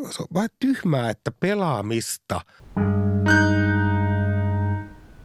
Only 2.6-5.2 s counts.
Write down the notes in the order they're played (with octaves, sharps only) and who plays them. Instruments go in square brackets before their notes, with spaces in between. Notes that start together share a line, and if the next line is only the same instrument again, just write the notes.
[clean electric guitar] G2 G#3
[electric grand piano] D#4 F#6 G6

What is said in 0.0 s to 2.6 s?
se on vähän tyhmää, että pelaamista